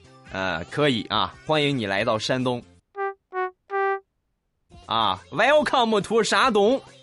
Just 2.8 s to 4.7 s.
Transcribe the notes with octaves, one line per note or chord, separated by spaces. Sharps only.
G4
F#4
G4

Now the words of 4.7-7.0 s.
啊，Welcome to 山东，